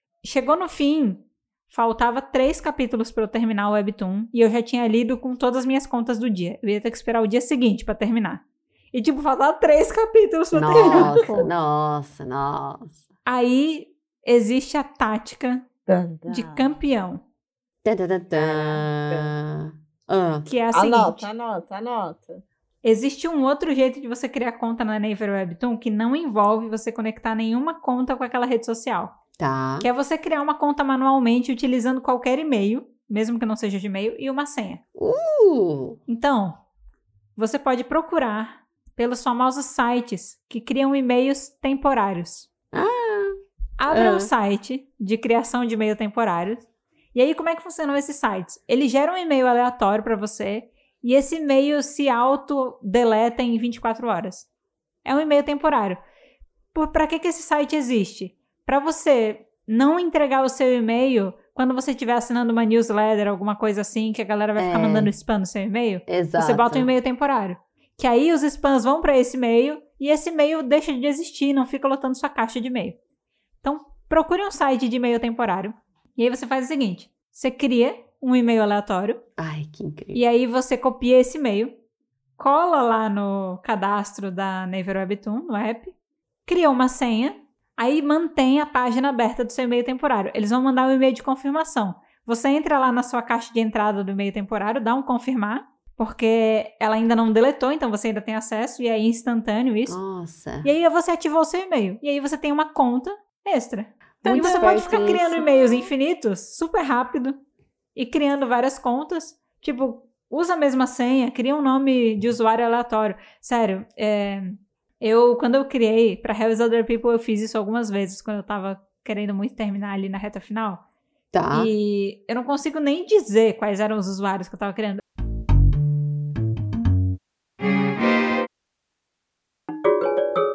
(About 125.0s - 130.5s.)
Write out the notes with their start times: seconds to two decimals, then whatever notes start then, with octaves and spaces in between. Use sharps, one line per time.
125.18 A1
125.49 F#1
125.73 D3
126.36 A2
126.57 G#2
126.73 A#3
126.85 F#2
127.61 C#3 G3 G#4
127.98 A#3 D#4 F4 G4 B4 C5
129.69 D#4
129.84 F4 F#4 G#4 C#5 D5
130.01 B4 C#5 G#5
130.17 C#5 D5
130.36 G#4 A4 C#5 E6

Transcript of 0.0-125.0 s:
chegou no fim, faltava três capítulos para eu terminar o webtoon e eu já tinha lido com todas as minhas contas do dia. Eu ia ter que esperar o dia seguinte para terminar. E tipo, faltava três capítulos pra terminar. Nossa, nossa, nossa. Aí existe a tática tan. de campeão, tã. Ah, que é a seguinte. Anota, anota, anota. Existe um outro jeito de você criar conta na Naver Webtoon que não envolve você conectar nenhuma conta com aquela rede social. Tá. Que é você criar uma conta manualmente utilizando qualquer e-mail, mesmo que não seja de e-mail, e uma senha. Uh, Então, você pode procurar pelos famosos sites que criam e-mails temporários. Abra Ah. um site de criação de e-mail temporários. E aí, como é que funcionam esses sites? Ele gera um e-mail aleatório para você e esse e-mail se auto-deleta em 24 horas. É um e-mail temporário. Para que, que esse site existe? Para você não entregar o seu e-mail quando você estiver assinando uma newsletter, alguma coisa assim, que a galera vai ficar É. mandando spam no seu e-mail. exato. Você bota um e-mail temporário. Que aí os spams vão para esse e-mail e esse e-mail deixa de existir, não fica lotando sua caixa de e-mail. Então, procure um site de e-mail temporário. E aí você faz o seguinte: você cria um e-mail aleatório Ai, que incrível. e aí você copia esse e-mail, cola lá no cadastro da Naver Webtoon, no app, cria uma senha, aí mantém a página aberta do seu e-mail temporário. Eles vão mandar um e-mail de confirmação. Você entra lá na sua caixa de entrada do e-mail temporário, dá um confirmar, porque ela ainda não deletou, então você ainda tem acesso e é instantâneo isso. Nossa. E aí você ativou o seu e-mail. E aí você tem uma conta extra. Então Muito você pode ficar criando isso. e-mails infinitos, super rápido, e criando várias contas. Tipo, usa a mesma senha, cria um nome de usuário aleatório. Sério, é, eu, quando eu criei pra Hell is Other People, eu fiz isso algumas vezes, quando eu tava querendo muito terminar ali na reta final. Tá. E eu não consigo nem dizer quais eram os usuários que eu tava criando.